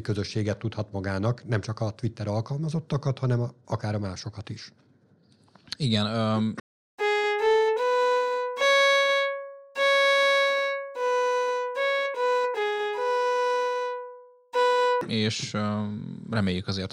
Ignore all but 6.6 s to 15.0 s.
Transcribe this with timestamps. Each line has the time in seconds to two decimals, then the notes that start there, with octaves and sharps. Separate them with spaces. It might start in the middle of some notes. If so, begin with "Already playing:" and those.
6.99 G#4
7.39 A4
7.78 B4
8.58 C#5
9.77 C#5
10.96 B4
11.77 C#5
12.16 B4
12.55 G#4
12.96 B4
14.54 B4